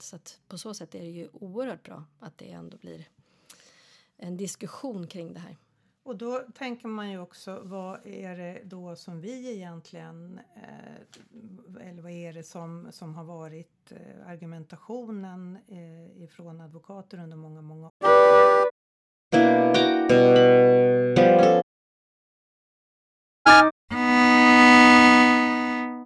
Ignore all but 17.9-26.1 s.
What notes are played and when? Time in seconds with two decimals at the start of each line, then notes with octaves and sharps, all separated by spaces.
18.03 G4 B4 D5
19.32 B2 A#3 D4 E4
19.74 F#4 G5 A#5 D6
20.09 B2 G3
20.36 B5
21.16 F3 G3 B3
21.39 C#4 A4
23.46 D#4 G#5 D6 F6 A6
23.94 B3 D#4